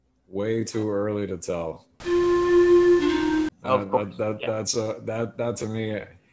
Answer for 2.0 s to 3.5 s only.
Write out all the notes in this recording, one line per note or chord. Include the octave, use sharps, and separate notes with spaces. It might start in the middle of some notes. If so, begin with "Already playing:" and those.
F4
D4
D#4